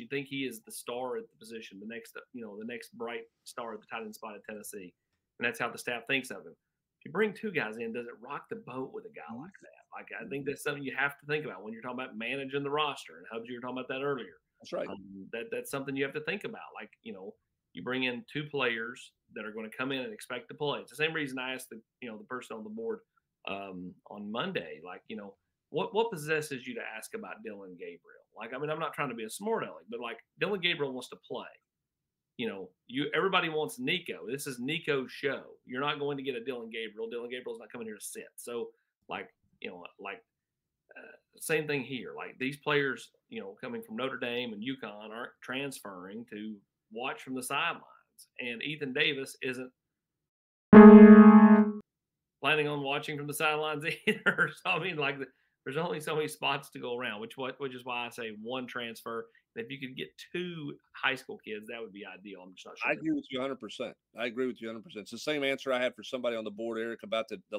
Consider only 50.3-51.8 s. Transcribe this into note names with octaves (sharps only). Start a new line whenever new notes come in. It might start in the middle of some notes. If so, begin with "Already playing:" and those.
G#3 A3 G#4